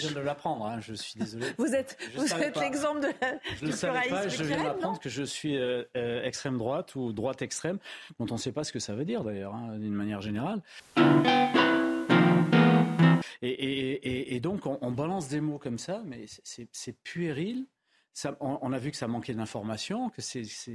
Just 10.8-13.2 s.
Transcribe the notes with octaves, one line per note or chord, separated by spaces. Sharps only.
C2 D3 B3 E4 F4
B3 G5
C4 E4 G#4 B4 C#5 B5
C3 D#3 F3 A#3 C4
E3 G#3 A#3 B3
E3 C4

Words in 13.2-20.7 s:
Et, et, et, et donc, on, on, balance des mots comme ça, mais c'est puéril. Ça, on, on, a vu que ça manquait d'informations, que ça,